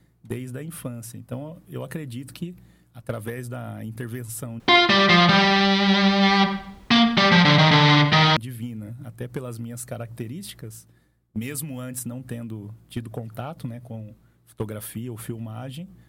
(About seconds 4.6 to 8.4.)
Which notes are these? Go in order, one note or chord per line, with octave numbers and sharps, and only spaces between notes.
F4
G3
F3
G3
A#3
G3
F3
D3
D#3
D3
D#3